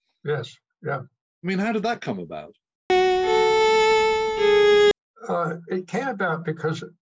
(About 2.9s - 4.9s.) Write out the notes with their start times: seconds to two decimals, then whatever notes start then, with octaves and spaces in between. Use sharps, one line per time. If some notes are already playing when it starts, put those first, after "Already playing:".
Already playing: F#4
3.25 A4
4.40 G#4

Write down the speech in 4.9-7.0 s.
Uh, it came about because